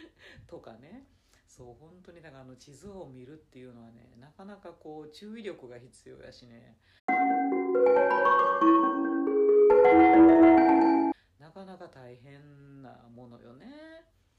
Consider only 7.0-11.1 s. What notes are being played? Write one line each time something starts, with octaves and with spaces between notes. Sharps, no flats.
C#4 F#5
C#4
F#4
B4
G#5
C#5 A5
B5
C#5
C#6
C#5 D6
E4 C#6
C#4
C#4
G#4
G#4
B4 A5
F#5
E4
F#5
E4 D5
E5
E4
F#5
C#4 G#5
A5
C#4 G#5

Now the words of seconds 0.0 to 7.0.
とかね。そう本当にだからあの地図を見るっていうのはねなかなかこう注意力が必要やしね